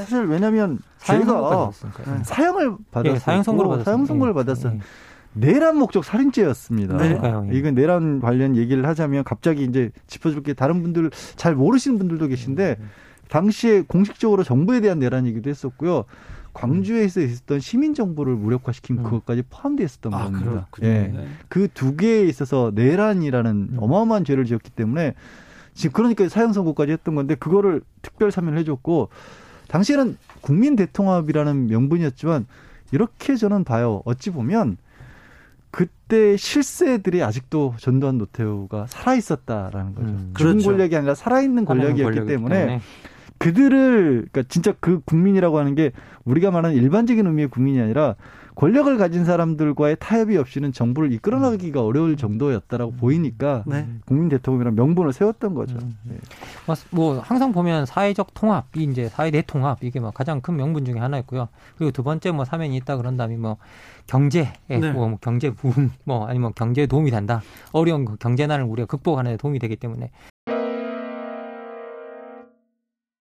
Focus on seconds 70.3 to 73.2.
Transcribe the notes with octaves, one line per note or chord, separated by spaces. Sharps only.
A#3 C4 A#4 B4 D#5 E5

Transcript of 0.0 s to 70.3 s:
사실 왜냐하면 저희가 사형을 받았어요. 네, 사형 선고를 받았어요. 사형 선고를 받았어요. 내란 목적 살인죄였습니다. 네. 이건 내란 관련 얘기를 하자면 갑자기 이제 짚어줄 게 다른 분들 잘 모르시는 분들도 계신데 당시에 공식적으로 정부에 대한 내란이기도 했었고요. 광주에서 있었던 시민 정부를 무력화시킨 음. 그것까지 포함되어 있었던 아, 겁니다. 예. 네. 그두 개에 있어서 내란이라는 음. 어마어마한 죄를 지었기 때문에 지금 그러니까 사형 선고까지 했던 건데 그거를 특별 사면을 해줬고 당시에는 국민 대통합이라는 명분이었지만 이렇게 저는 봐요. 어찌 보면 그때 실세들이 아직도 전두환 노태우가 살아 있었다라는 거죠. 음, 그렇죠. 권력이 아니라 살아 있는 권력이었기 때문에, 때문에 그들을 그러니까 진짜 그 국민이라고 하는 게 우리가 말하는 일반적인 의미의 국민이 아니라 권력을 가진 사람들과의 타협이 없이는 정부를 이끌어나가기가 어려울 정도였다라고 보이니까 네. 국민 대통령이랑 명분을 세웠던 거죠. 음. 네. 뭐 항상 보면 사회적 통합이 이제 사회 대통합 이게 뭐 가장 큰 명분 중에 하나였고요. 그리고 두 번째 뭐 사면이 있다 그런 다음에 뭐 경제, 네. 뭐 경제 부흥, 뭐 아니면 경제에 도움이 된다. 어려운 그 경제난을 우리가 극복하는 데 도움이 되기 때문에